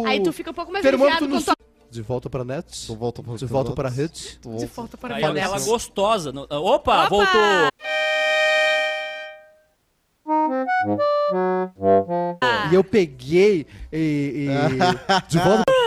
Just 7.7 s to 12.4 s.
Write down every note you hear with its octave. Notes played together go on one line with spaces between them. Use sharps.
D#5 G5
D#4
C4
F#5
G#2
D5
F#3
G2
F3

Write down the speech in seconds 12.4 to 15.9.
E eu peguei e. e- de volta.